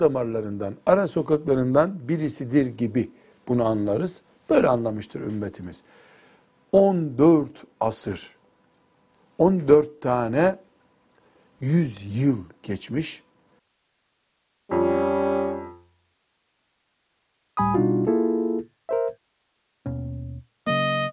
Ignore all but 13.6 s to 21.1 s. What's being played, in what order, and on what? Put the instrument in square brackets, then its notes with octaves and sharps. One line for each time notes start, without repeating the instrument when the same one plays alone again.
[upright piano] F2 [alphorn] G3 [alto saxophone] C#4
[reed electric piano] C#2 A2 G3 G#5 B5 D#6
B2 G3 D4 D#4 F4 F#4
A#3 E4 F4 G#4 A4
A#4 C5 E5
[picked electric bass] D#2 B2 C#4
[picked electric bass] C#3 F#3 A#3 [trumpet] D#5